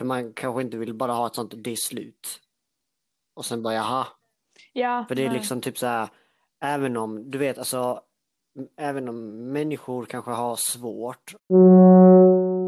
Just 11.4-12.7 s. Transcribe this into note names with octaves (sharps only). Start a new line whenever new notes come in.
F#3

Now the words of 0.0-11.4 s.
man kanske inte vill bara ha ett sånt, det är slut. Och sen bara jaha, Ja, för det är nej. liksom typ så här, även om, du vet alltså, även om människor kanske har svårt